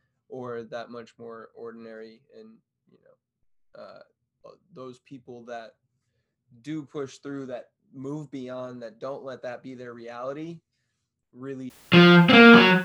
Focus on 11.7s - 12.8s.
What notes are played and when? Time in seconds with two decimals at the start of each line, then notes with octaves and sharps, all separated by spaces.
11.93 F3
12.30 C4
12.33 A#3
12.54 F#3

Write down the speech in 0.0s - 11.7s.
or that much more ordinary and you know uh those people that do push through that move beyond that don't let that be their reality really